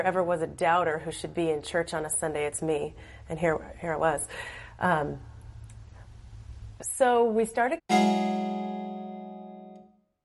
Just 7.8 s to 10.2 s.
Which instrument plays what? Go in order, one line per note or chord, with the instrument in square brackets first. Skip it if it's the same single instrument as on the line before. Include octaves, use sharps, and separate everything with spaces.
[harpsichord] F#3 G#3 E4 G#4 F5 F#5